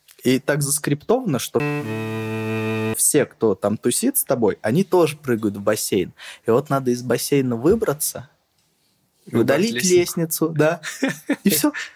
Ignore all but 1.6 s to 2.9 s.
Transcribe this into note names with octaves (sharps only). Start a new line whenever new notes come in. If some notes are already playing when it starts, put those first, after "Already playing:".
Already playing: D3
A2